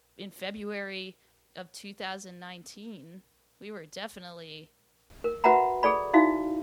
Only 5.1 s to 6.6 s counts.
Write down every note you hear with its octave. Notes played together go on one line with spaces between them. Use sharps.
A#4
F#4 B4 E5 F#5 A#5 B5
G#4 A4 D5 B5
D#4 E4 F#4 E5 F5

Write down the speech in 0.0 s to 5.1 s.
in February of 2019, we were definitely